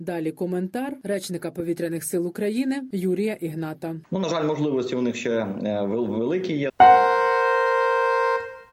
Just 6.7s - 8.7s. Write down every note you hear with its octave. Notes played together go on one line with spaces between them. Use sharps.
A#4 C5 F#5